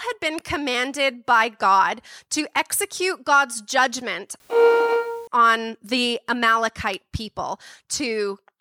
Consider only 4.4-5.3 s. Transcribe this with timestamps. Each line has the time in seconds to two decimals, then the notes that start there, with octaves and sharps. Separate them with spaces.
4.53 A#4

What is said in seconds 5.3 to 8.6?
on the Amalekite people, to